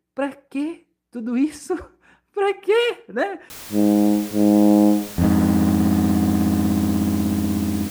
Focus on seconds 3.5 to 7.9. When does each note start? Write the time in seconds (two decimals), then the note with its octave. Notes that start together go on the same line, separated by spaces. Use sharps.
3.72 G#2
4.33 G#2
5.18 F2 G#2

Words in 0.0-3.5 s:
pra que tudo isso? Pra quê? Né?